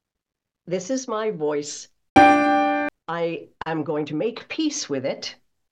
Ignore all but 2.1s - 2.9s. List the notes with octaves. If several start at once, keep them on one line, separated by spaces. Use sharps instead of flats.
D4 G5